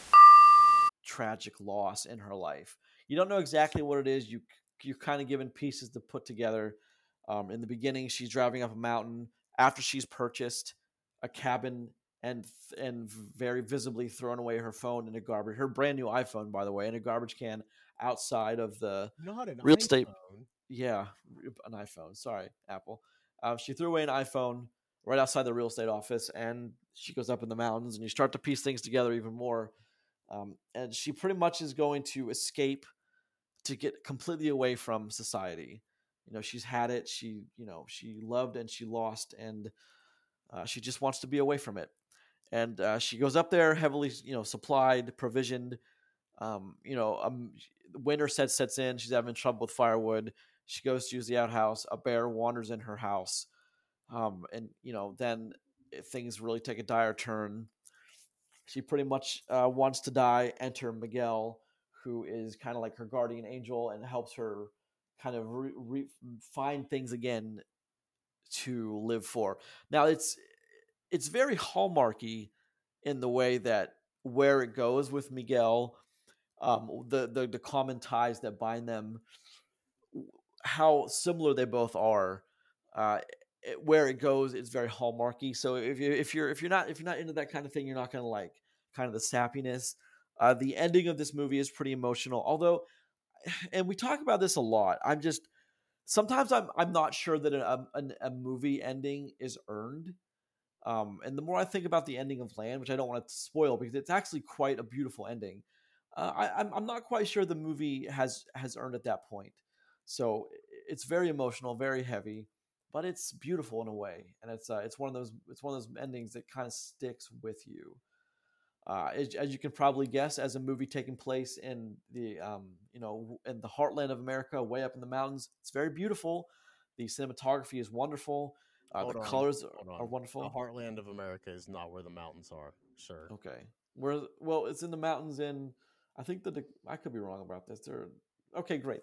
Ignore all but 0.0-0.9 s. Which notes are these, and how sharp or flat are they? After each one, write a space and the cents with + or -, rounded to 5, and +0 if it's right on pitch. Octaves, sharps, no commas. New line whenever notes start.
D6 +20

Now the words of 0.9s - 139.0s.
tragic loss in her life. You don't know exactly what it is. You you're kind of given pieces to put together. Um, in the beginning, she's driving up a mountain after she's purchased a cabin and and very visibly thrown away her phone in a garbage. Her brand new iPhone, by the way, in a garbage can outside of the Not an Real estate- iPhone. yeah, an iPhone. Sorry, Apple. Uh, she threw away an iPhone right outside the real estate office, and she goes up in the mountains, and you start to piece things together even more. Um, and she pretty much is going to escape to get completely away from society. You know, she's had it. She, you know, she loved and she lost, and uh, she just wants to be away from it. And uh, she goes up there heavily, you know, supplied, provisioned. Um, you know, um, winter sets sets in. She's having trouble with firewood. She goes to use the outhouse. A bear wanders in her house, um, and you know, then things really take a dire turn. She pretty much uh, wants to die. Enter Miguel, who is kind of like her guardian angel and helps her kind of re- re- find things again to live for. Now it's it's very hallmarky in the way that where it goes with Miguel, um, the, the the common ties that bind them, how similar they both are. Uh, it- where it goes, it's very hallmarky. So if you if you're if you're not if you're not into that kind of thing, you're not going to like kind of the sappiness. Uh, the ending of this movie is pretty emotional, although, and we talk about this a lot. I'm just sometimes I'm I'm not sure that a, a, a movie ending is earned. Um, and the more I think about the ending of Land, which I don't want to spoil because it's actually quite a beautiful ending, uh, I, I'm I'm not quite sure the movie has has earned at that point. So it's very emotional, very heavy, but it's beautiful in a way, and it's uh, it's one of those it's one of those endings that kind of sticks with you. Uh, as, as you can probably guess, as a movie taking place in the um, you know in the heartland of America, way up in the mountains, it's very beautiful. The cinematography is wonderful. Uh, the on, colors are wonderful. The heartland of America is not where the mountains are, Sure. Okay. Where well, it's in the mountains in I think the I could be wrong about this. There Okay, great.